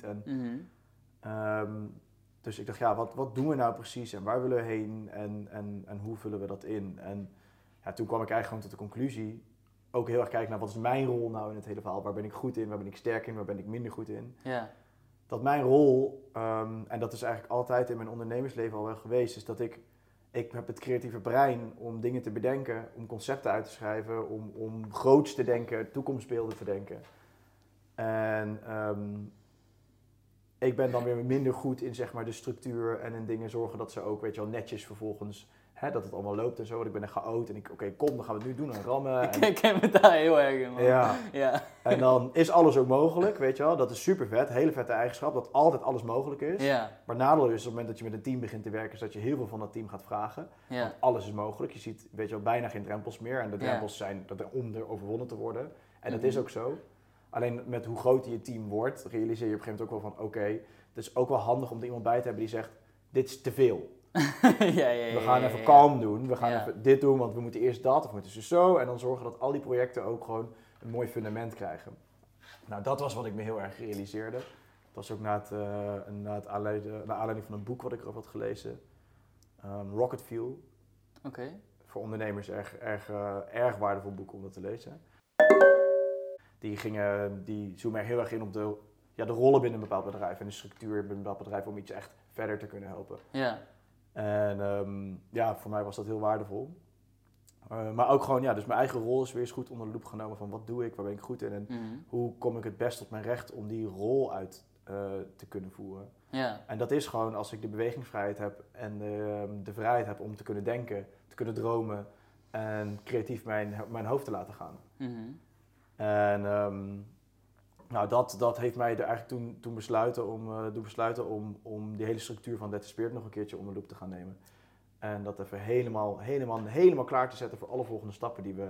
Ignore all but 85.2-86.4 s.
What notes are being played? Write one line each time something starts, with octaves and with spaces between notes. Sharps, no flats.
D#5
G4
C#5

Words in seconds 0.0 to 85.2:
En Mhm. Ehm, dus ik dacht, ja, wat, wat doen we nou precies en waar willen we heen en, en, en hoe vullen we dat in? En ja, toen kwam ik eigenlijk gewoon tot de conclusie, ook heel erg kijken naar wat is mijn rol nou in het hele verhaal? Waar ben ik goed in, waar ben ik sterk in, waar ben ik minder goed in? Ja. Dat mijn rol, ehm, en dat is eigenlijk altijd in mijn ondernemersleven al wel geweest, is dat ik, ik heb het creatieve brein om dingen te bedenken, om concepten uit te schrijven, om, om groots te denken, toekomstbeelden te denken. En ehm, ik ben dan weer minder goed in zeg maar, de structuur en in dingen zorgen dat ze ook weet je wel, netjes vervolgens, hè, dat het allemaal loopt en zo. Want ik ben een chaot en ik, oké, kom, dan gaan we het nu doen en rammen. En, Ik ken me daar heel erg in, man. ja, Ja. en dan is alles ook mogelijk, weet je wel. Dat is super vet, hele vette eigenschap, dat altijd alles mogelijk is. Ja. Maar nadeel is op het moment dat je met een team begint te werken, is dat je heel veel van dat team gaat vragen. Ja. Want alles is mogelijk. Je ziet weet je wel, bijna geen drempels meer. En de drempels zijn dat er om er overwonnen te worden. En dat Mhm. is ook zo. Alleen met hoe groot je team wordt, realiseer je op een gegeven moment ook wel van... Oké, het is ook wel handig om er iemand bij te hebben die zegt... Dit is te veel. ja, ja, We gaan even kalm doen. We gaan even dit doen, want we moeten eerst dat. Of we moeten dus zo. En dan zorgen dat al die projecten ook gewoon een mooi fundament krijgen. Nou, dat was wat ik me heel erg realiseerde. Dat was ook na, het, eh, na, het aanleiding, naar aanleiding van een boek wat ik erover had gelezen. Ehm, Rocket Fuel Oké. voor ondernemers erg, erg, eh, erg waardevol boek om dat te lezen.